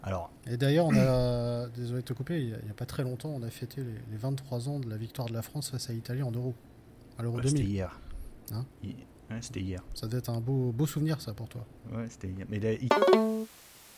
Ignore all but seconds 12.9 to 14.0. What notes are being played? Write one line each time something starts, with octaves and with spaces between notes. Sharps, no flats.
D4
G#3
C#5
F#4
A3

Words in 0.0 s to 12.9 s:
Alors, et d'ailleurs, on a, désolé de te couper, il n'y a, pas très longtemps, on a fêté les, 23 ans de la victoire de la France face à l'Italie en Euro, à l'Euro 2000. C'était hier. Hein c'était hier. Ça devait être un beau, beau souvenir, ça, pour toi. Ouais, c'était hier. Mais